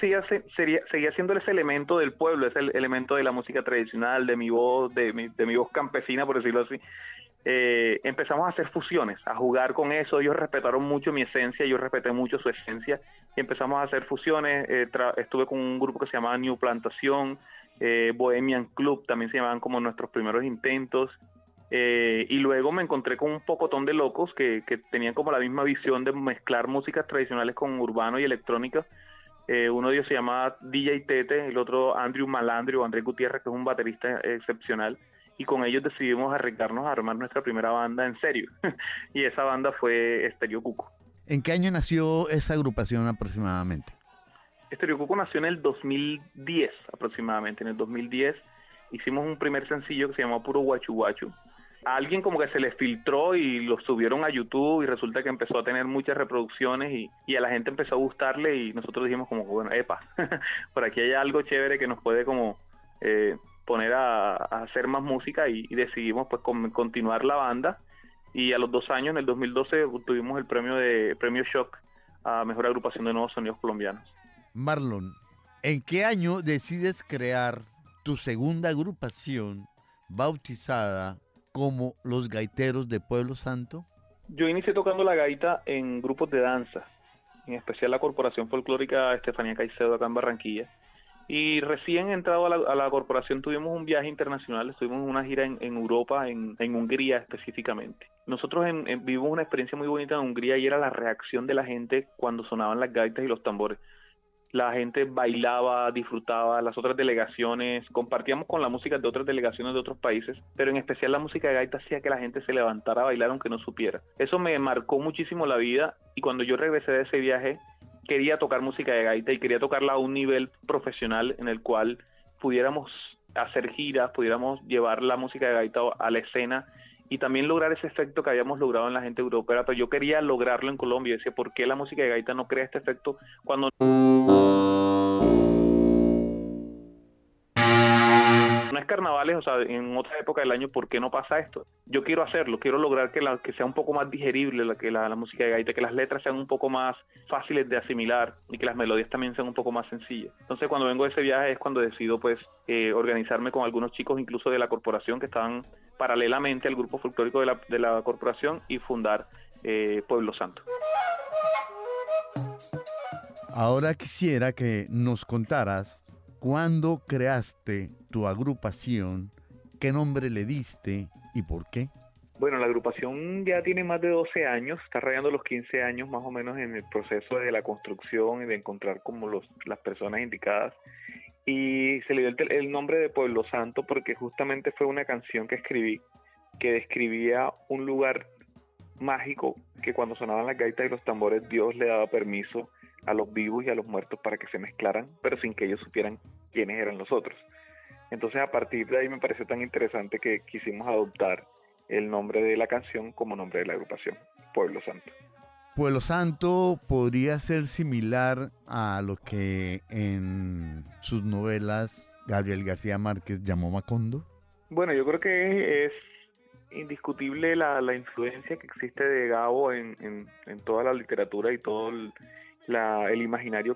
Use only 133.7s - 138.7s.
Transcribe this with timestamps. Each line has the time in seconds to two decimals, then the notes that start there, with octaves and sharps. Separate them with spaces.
133.80 C3
134.27 G2
135.21 A#1
137.57 A#2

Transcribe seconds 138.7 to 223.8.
no es carnavales, o sea, en otra época del año, ¿por qué no pasa esto? Yo quiero hacerlo, quiero lograr que, la, que sea un poco más digerible la, que la, música de gaita, que las letras sean un poco más fáciles de asimilar y que las melodías también sean un poco más sencillas. Entonces, cuando vengo de ese viaje es cuando decido, pues, eh, organizarme con algunos chicos, incluso de la corporación, que estaban paralelamente al grupo folclórico de la, de la corporación y fundar eh, Pueblo Santo. Ahora quisiera que nos contaras cuándo creaste tu agrupación, qué nombre le diste y por qué. Bueno, la agrupación ya tiene más de 12 años, está rayando los 15 años más o menos en el proceso de la construcción y de encontrar como las personas indicadas. Y se le dio el, nombre de Pueblo Santo porque justamente fue una canción que escribí que describía un lugar mágico que cuando sonaban las gaitas y los tambores Dios le daba permiso a los vivos y a los muertos para que se mezclaran, pero sin que ellos supieran quiénes eran los otros. Entonces a partir de ahí me pareció tan interesante que quisimos adoptar el nombre de la canción como nombre de la agrupación, Pueblo Santo. Pueblo Santo podría ser similar a lo que en sus novelas Gabriel García Márquez llamó Macondo. Bueno, yo creo que es indiscutible la, influencia que existe de Gabo en, en toda la literatura y todo el, la, el imaginario